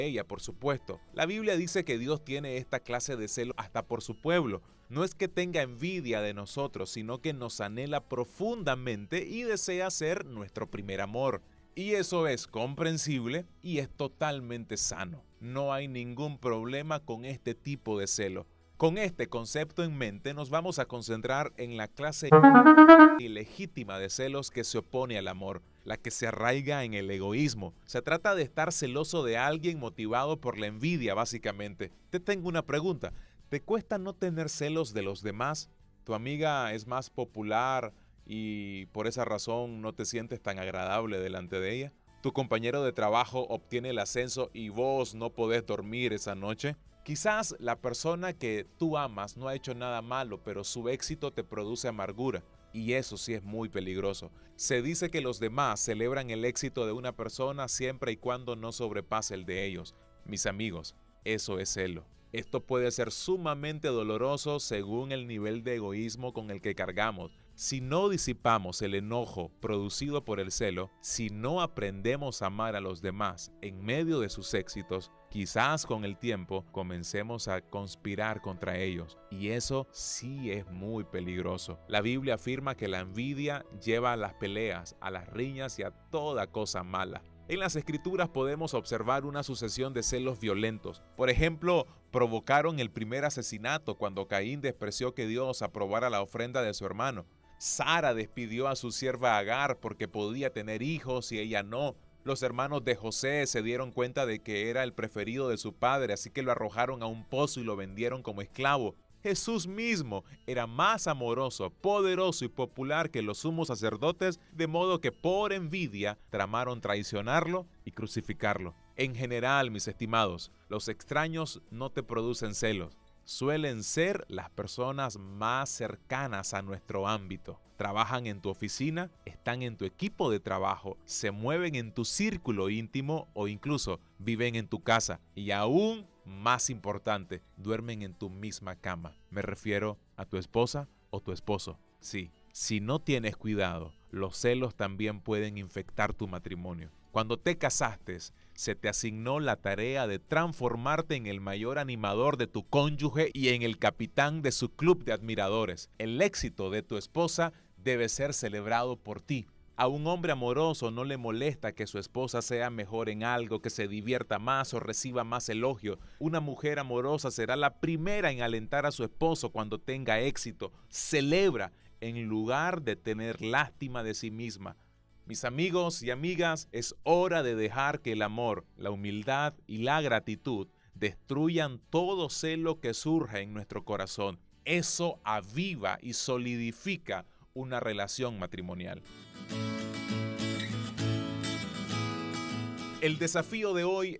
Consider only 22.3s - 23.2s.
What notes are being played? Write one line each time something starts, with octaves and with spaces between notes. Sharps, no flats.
D#3
C#4
B3
D#4
D#4
E4
D#4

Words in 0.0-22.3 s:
ella, por supuesto. La Biblia dice que Dios tiene esta clase de celo hasta por su pueblo. No es que tenga envidia de nosotros, sino que nos anhela profundamente y desea ser nuestro primer amor. Y eso es comprensible y es totalmente sano. No hay ningún problema con este tipo de celo. Con este concepto en mente nos vamos a concentrar en la clase